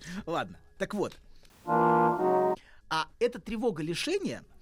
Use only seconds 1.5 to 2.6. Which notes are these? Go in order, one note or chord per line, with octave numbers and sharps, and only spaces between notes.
E3 A#3 D4 F4
C#3 F#3 G#3 D#4 F#4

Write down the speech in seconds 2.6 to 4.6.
А эта тревога лишения